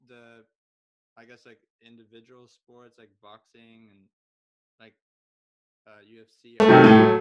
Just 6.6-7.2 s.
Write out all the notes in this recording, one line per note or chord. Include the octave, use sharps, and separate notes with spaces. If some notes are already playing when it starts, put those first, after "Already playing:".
Already playing: A3
C3 D#3 F#3
A2
F#3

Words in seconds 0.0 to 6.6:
the I guess like individual sports like boxing and like uh UFC